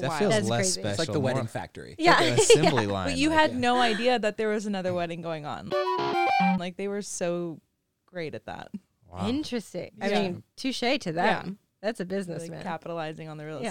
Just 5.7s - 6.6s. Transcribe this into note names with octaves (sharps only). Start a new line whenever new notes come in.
F#4 D5
B5
F4 G#4
F4 G5
C5 F#5
F#3